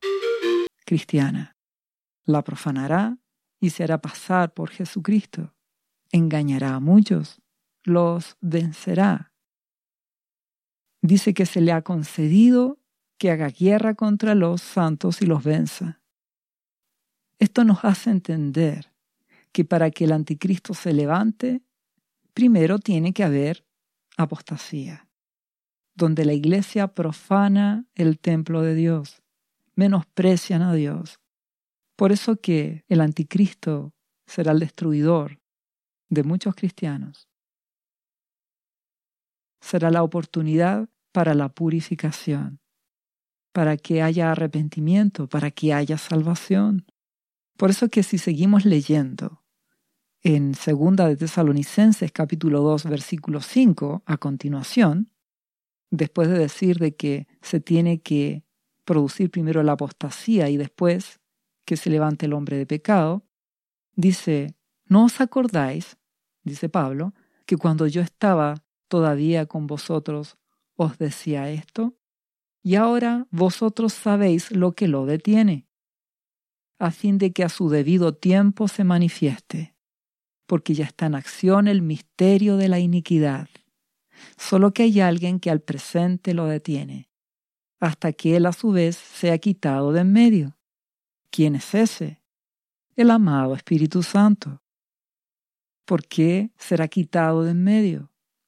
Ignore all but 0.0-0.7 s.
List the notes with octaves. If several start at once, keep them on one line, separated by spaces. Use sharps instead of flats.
G4
A#4
F4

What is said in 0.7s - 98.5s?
cristiana, la profanará y se hará pasar por Jesucristo, engañará a muchos, los vencerá. Dice que se le ha concedido que haga guerra contra los santos y los venza. Esto nos hace entender que para que el anticristo se levante, primero tiene que haber apostasía, donde la iglesia profana el templo de Dios, menosprecian a Dios. Por eso que el anticristo será el destruidor de muchos cristianos. Será la oportunidad para la purificación para que haya arrepentimiento, para que haya salvación. Por eso que si seguimos leyendo en Segunda de Tesalonicenses capítulo 2 versículo 5 a continuación, después de decir de que se tiene que producir primero la apostasía y después que se levante el hombre de pecado, dice, ¿no os acordáis, dice Pablo, que cuando yo estaba todavía con vosotros os decía esto? Y ahora vosotros sabéis lo que lo detiene, a fin de que a su debido tiempo se manifieste, porque ya está en acción el misterio de la iniquidad, solo que hay alguien que al presente lo detiene, hasta que él a su vez sea quitado de en medio. ¿Quién es ese? El amado Espíritu Santo. ¿Por qué será quitado de en medio?